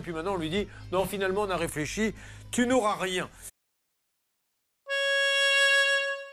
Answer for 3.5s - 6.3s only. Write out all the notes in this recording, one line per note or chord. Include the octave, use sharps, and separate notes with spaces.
C#5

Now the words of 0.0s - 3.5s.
Et puis maintenant on lui dit Non, finalement on a réfléchi, tu n'auras rien.